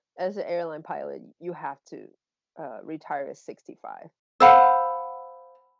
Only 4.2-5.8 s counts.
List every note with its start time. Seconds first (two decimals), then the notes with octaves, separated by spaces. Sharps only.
4.40 C5 F5 F#5 G#5 B5 E6